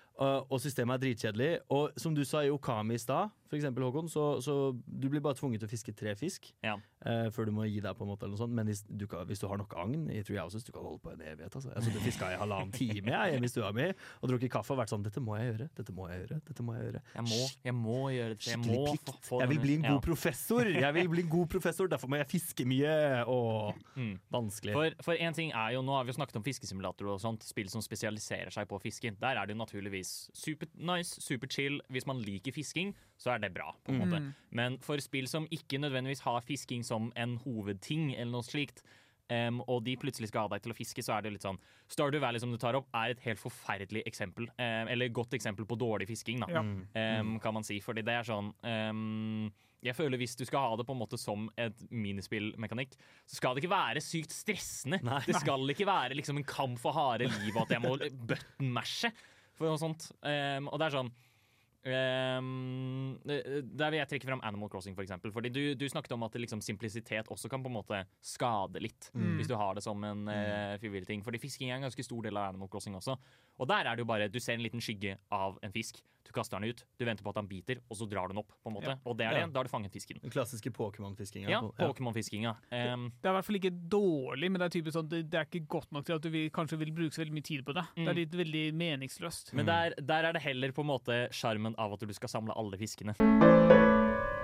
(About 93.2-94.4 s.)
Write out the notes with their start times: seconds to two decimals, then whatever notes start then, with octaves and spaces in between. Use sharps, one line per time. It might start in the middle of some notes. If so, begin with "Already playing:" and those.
Already playing: A3 C#4
93.41 E3 C5 D5
93.70 A3 B4 C#5